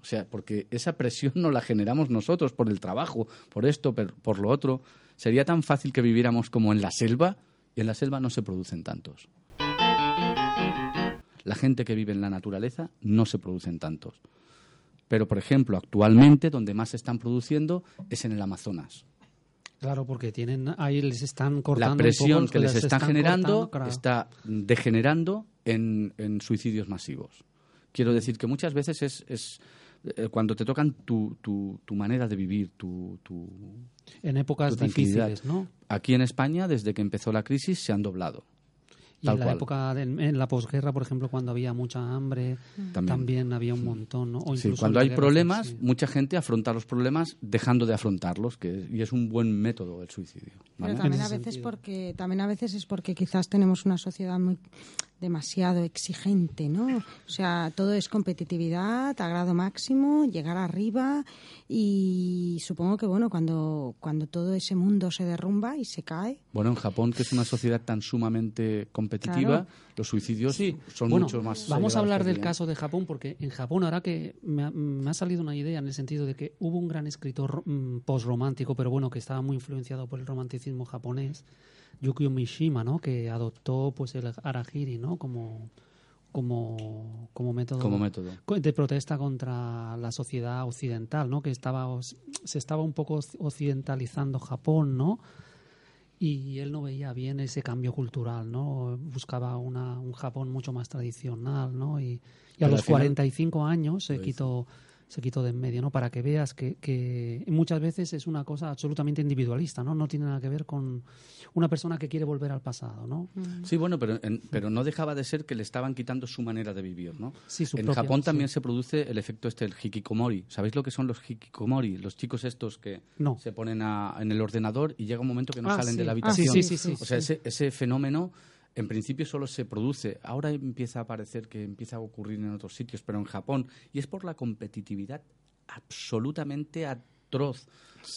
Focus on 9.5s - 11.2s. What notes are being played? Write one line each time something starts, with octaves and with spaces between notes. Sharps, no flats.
D3 B4
F3 A#3 A4
D3
F3 A#3
C3 G#4
D#3 F#3 A#3
C3
D#3 F#3 A#3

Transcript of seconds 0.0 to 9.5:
O sea, porque esa presión no la generamos nosotros por el trabajo, por esto, por lo otro. Sería tan fácil que viviéramos como en la selva y en la selva no se producen tantos.